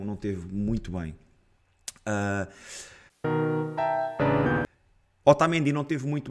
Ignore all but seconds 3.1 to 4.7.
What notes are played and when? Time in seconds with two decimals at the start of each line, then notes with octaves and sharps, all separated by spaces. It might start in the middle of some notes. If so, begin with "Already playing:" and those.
3.24 B2 D#3 A#4
3.77 E5 G5 A5 A#5
4.19 A1 C#3 D4 B4 D5 A#5
4.44 D#2 A#2 B3 G6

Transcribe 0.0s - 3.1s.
não teve muito bem. Uh,